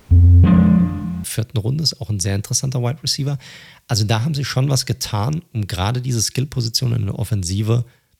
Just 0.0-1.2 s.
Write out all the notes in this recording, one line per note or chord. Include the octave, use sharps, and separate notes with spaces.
F2
F3 G#3 D4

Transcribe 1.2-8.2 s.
vierten Runde, ist auch ein sehr interessanter Wide Receiver. Also da haben sie schon was getan, um gerade diese Skill-Position in der Offensive